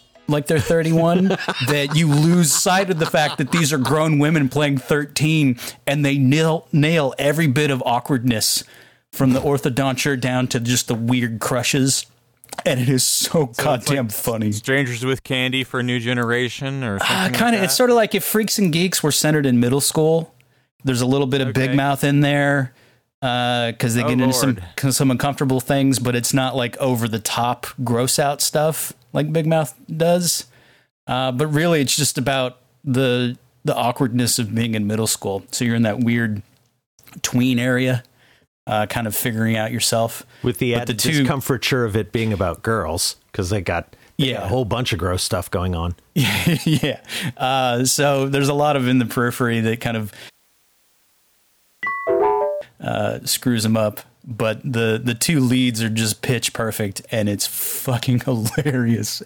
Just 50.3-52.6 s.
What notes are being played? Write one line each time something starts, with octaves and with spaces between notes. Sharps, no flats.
C#6 B6
F4 G4 B4 E5
G#4 F#5 A5 B5
D5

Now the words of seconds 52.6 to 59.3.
uh, screws them up. But the the two leads are just pitch perfect, and it's fucking hilarious.